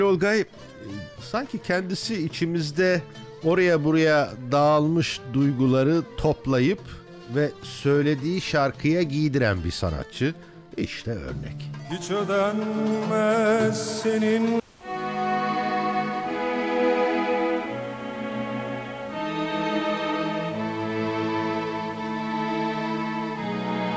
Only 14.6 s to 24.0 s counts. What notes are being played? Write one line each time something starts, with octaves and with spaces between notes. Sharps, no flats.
D#3 G#3 B3 F#4
G#3 B3 E4 G#4 B4
B2 A3 C#4
E3 G#3 D#4 A4 D#5
A2 E3 A3 E4 A4
D#3 A3 E4 A4
B2 F#3 A3 D#4 G#4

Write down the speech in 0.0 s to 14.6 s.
Olgay e, sanki kendisi içimizde oraya buraya dağılmış duyguları toplayıp ve söylediği şarkıya giydiren bir sanatçı. İşte örnek. Hiç ödenmez senin